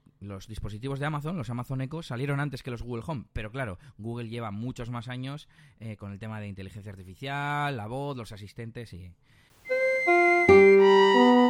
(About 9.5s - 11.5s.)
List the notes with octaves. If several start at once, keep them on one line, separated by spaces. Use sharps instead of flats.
C5 C7
F4
G3 G4
A#5 B5
B3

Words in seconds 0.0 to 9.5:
los dispositivos de Amazon, los Amazon Echo, salieron antes que los Google Home. Pero claro, Google lleva muchos más años eh, con el tema de inteligencia artificial, la voz, los asistentes y,